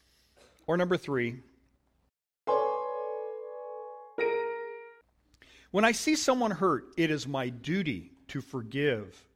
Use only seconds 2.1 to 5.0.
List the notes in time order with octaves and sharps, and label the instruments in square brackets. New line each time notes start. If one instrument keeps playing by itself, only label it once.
[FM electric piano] A4 B4 D5 [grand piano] C#5 G#5 C6
[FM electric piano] G#4 [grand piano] A#4 A#6 D7